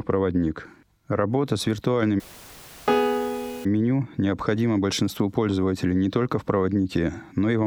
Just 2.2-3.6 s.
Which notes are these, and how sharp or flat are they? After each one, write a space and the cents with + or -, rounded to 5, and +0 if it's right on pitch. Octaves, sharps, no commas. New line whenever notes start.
B3 +0 G#4 +0